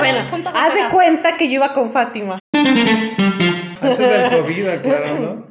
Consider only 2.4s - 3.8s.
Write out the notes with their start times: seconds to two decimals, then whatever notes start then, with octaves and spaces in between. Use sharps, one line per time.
2.54 D4
2.65 C4
2.76 A#3
2.87 A3
3.19 G3
3.40 F3